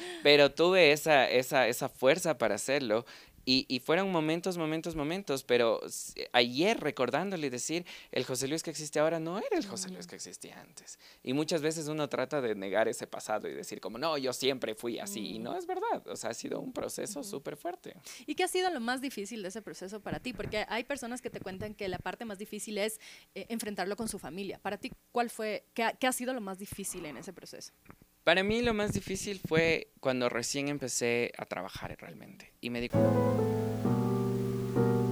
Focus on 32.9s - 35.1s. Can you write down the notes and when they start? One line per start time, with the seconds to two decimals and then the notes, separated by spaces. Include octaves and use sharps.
32.93 A2 E3 G#3 B3 C#5
33.05 C5
33.15 B4
33.26 C5
33.38 A4
33.85 B2 G3 A#3 G4
34.04 G4
34.76 B2 G3 A#3 A#4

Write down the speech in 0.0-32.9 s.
pero tuve esa, esa, esa fuerza para hacerlo y, y, fueron momentos, momentos, momentos, pero ayer recordándole decir, el José Luis que existe ahora no era el José Luis que existía antes. Y muchas veces uno trata de negar ese pasado y decir como, no, yo siempre fui así. Y no es verdad, o sea, ha sido un proceso súper fuerte. ¿Y qué ha sido lo más difícil de ese proceso para ti? Porque hay personas que te cuentan que la parte más difícil es eh, enfrentarlo con su familia. Para ti, ¿cuál fue, qué qué ha sido lo más difícil en ese proceso? Para mí lo más difícil fue cuando recién empecé a trabajar realmente y me di